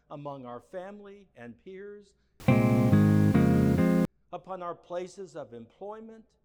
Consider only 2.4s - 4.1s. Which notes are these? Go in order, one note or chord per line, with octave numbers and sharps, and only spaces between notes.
C2 A#2 G#3 C4
G#2 D#3 G#3
F2 C#3 F3 G#3 A#3
F3 G#3 C4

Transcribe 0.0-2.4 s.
among our family and peers,